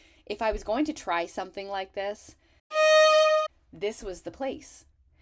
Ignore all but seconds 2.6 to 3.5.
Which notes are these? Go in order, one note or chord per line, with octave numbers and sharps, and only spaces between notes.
D#5